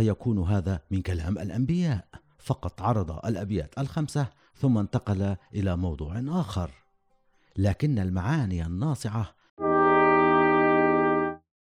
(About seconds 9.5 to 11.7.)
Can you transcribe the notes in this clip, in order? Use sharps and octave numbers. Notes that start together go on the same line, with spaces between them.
E2 D#4 G4